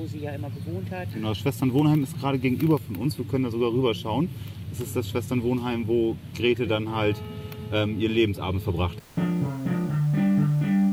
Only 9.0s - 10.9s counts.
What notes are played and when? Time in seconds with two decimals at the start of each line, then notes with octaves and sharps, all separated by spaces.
9.17 F3 G#3 D4
9.41 C3
9.65 F3 G#3 D4
9.89 D3
10.13 G3 D4
10.37 D3
10.61 G3 D4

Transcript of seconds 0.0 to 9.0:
sie ja immer gewohnt hat. Genau, das Schwesternwohnheim ist gerade gegenüber von uns. Wir können da sogar rüberschauen. Das ist das Schwesternwohnheim, wo Grete dann halt ähm, ihren Lebensabend verbracht